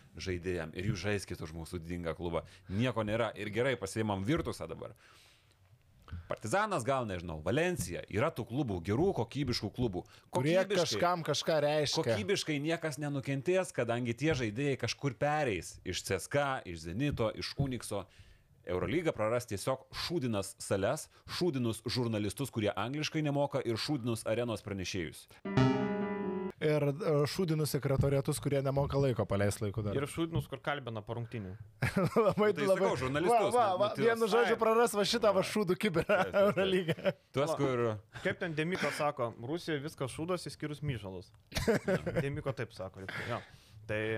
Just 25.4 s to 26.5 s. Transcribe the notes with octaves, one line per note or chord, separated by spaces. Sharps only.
G3
C3 G#3
G#3
G3
G3
F#3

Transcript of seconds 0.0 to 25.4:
žaidėjim. Ir jūs žaiskit už mūsų didingą klubą. Nieko nėra. Ir gerai, pasiimam Virtusą dabar. Partizanas gal nežinau, Valencija. Yra tų klubų, gerų, kokybiškų klubų. Kurie kažkam kažką reiškia. Kokybiškai niekas nenukentės, kadangi tie žaidėjai kažkur pereis iš CSK, iš Zenito, iš Unixo. Eurolyga praras tiesiog šūdinas sales, šūdinus žurnalistus, kurie angliškai nemoka ir šūdinus arenos pranešėjus.